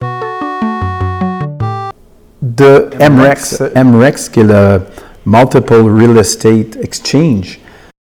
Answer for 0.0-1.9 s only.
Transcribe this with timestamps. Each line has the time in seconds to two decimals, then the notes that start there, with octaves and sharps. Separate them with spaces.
0.02 B2 F#4
0.22 A4
0.41 D4
0.62 A3
0.82 F#2
1.01 F#2
1.21 F#3
1.41 D3
1.60 A2 G4